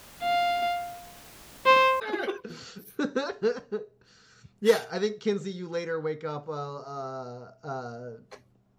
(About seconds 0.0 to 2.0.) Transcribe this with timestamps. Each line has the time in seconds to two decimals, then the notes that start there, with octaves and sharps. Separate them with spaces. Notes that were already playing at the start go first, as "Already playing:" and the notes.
0.23 F5
1.66 C5